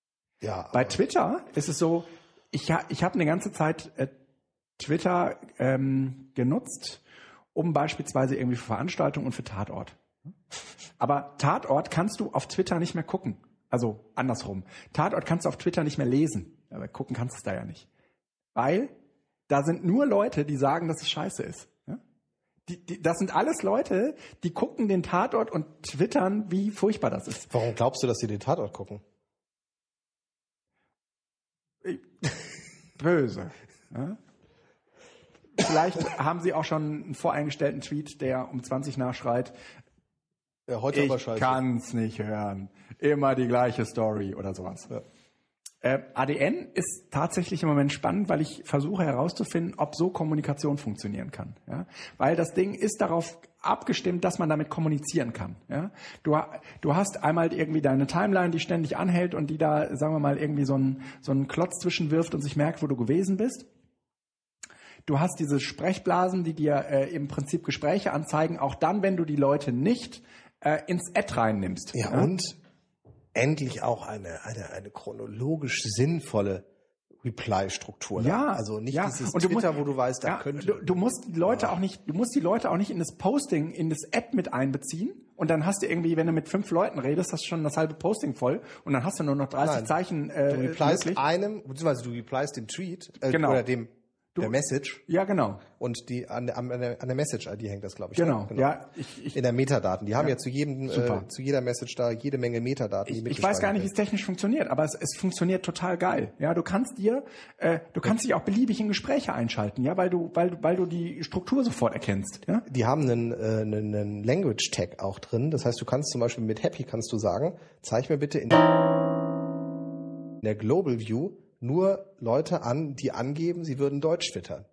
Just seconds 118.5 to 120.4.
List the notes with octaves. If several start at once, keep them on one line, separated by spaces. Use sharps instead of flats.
E3 C4 C#4 D#4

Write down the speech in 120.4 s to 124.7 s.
der Global View nur Leute an, die angeben, sie würden Deutsch twittern.